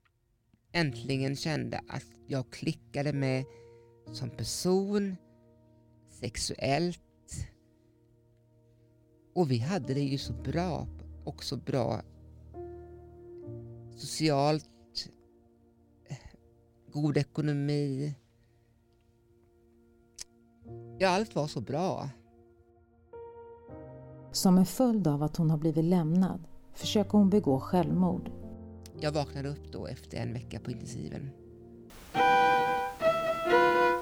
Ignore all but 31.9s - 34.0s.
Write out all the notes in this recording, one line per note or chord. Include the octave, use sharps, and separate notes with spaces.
B4 G5
E5
F4 B4